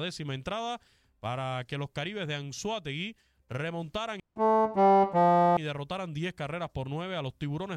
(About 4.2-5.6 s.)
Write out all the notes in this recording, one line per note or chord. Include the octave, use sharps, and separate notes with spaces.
A3
G3
F3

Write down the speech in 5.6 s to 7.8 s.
y derrotaran 10 carreras por 9 a los Tiburones